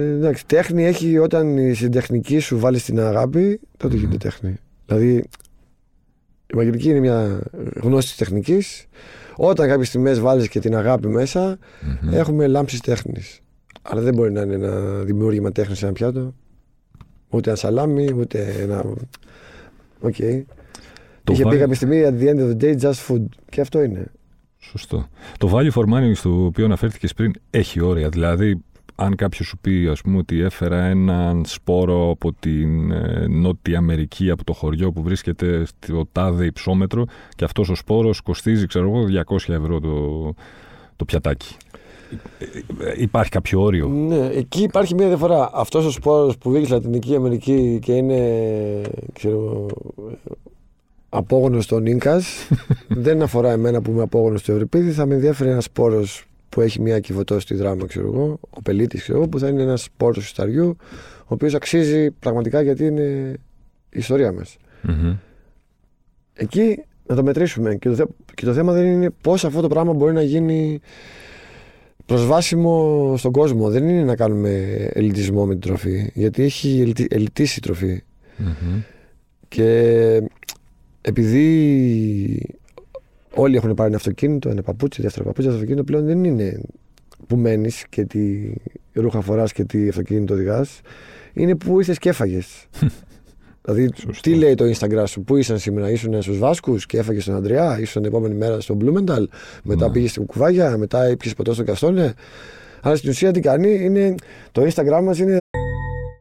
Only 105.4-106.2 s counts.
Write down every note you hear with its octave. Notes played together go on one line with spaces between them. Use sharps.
G1 F#2 C3 B4 A5 A#6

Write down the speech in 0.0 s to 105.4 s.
εντάξει, τέχνη έχει όταν η- στην τεχνική σου βάλει την αγάπη, τότε Μμμ. γίνεται τέχνη. Δηλαδή, η μαγειρική είναι μια γνώση της τεχνικής. Όταν κάποιες στιγμές βάλεις και την αγάπη μέσα, έχουμε λάμψεις τέχνης. Αλλά δεν μπορεί να είναι ένα δημιούργημα τέχνης σε ένα πιάτο. Ούτε ένα σαλάμι, ούτε ένα. Οκ. Το Είχε πει value- κάποια στιγμή at the end of the day just food. Και αυτό είναι. Σωστό. Το value for money στο οποίο αναφέρθηκε πριν έχει όρια. Δηλαδή, αν κάποιος σου πει ας πούμε, ότι έφερα έναν σπόρο από την ε, Νότια Αμερική, από το χωριό που βρίσκεται στο τάδε υψόμετρο και αυτός ο σπόρος κοστίζει, ξέρω εγώ, 200 ευρώ το, το πιατάκι. Ε, ε, Υπάρχει κάποιο όριο; Ναι, εκεί υπάρχει μια διαφορά. Αυτός ο σπόρος που βγήκε στη Λατινική Αμερική και είναι ξέρω, απόγονο των νκα, δεν αφορά εμένα που είμαι απόγονο του Ευρυπίδη. Θα με ενδιαφέρει ένας σπόρος που έχει μια κυβωτό στη δράμα, ξέρω εγώ, ο πελίτης, ξέρω εγώ, που θα είναι ένας σπόρος του σταριού, ο οποίος αξίζει πραγματικά γιατί είναι η ιστορία μας. Μμμ. Εκεί να το μετρήσουμε. Και το, θε- και το θέμα δεν είναι πώς αυτό το πράγμα μπορεί να γίνει προσβάσιμο στον κόσμο. Δεν είναι να κάνουμε ελιτισμό με την τροφή. Γιατί έχει ελτι, ελιτήσει η τροφή. Μμμ. Και επειδή όλοι έχουν πάρει ένα αυτοκίνητο, ένα παπούτσι, δεύτερο παπούτσι, το αυτοκίνητο πλέον δεν είναι που μένεις και τι ρούχα φοράς και τι αυτοκίνητο οδηγάς. Είναι που ήρθες και έφαγες. δηλαδή, Σωστό. τι λέει το Instagram σου, Πού ήσαν σήμερα, ήσουν στους Βάσκους και έφαγες στον Αντριά, ήσουν την επόμενη μέρα στο Blumenthal, μετά Ναι. πήγες στην Κουβάγια, μετά ήπιε ποτό στο Καστόνε. Αλλά στην ουσία τι κάνει, είναι, το Instagram μας είναι,